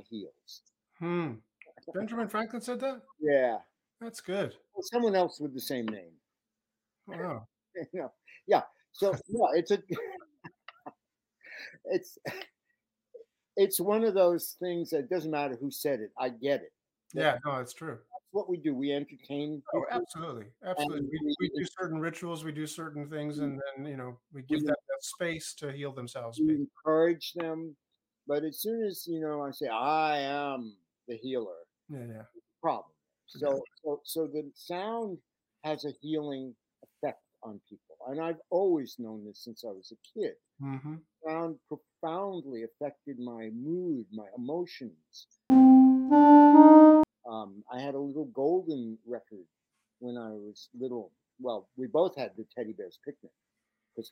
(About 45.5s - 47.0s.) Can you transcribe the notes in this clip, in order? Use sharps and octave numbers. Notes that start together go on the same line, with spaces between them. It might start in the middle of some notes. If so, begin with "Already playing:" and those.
Already playing: C4
D4
D#4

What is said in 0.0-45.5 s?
heals." Hmm. Benjamin Franklin said that. Yeah, That's good. well, someone else with the same name. Wow. you know, yeah. So yeah, it's a it's it's one of those things that doesn't matter who said it. I get it. Yeah. No, it's true. That's what we do. We entertain. Oh, absolutely, absolutely. We, we do certain rituals, we do certain things, and then you know we give them that space to heal themselves. we encourage them. But as soon as you know, I say I am the healer. Yeah, yeah. Problem. So so so the sound has a healing effect on people, and I've always known this since I was a kid. Mm-hmm. Sound profoundly affected my mood, my emotions.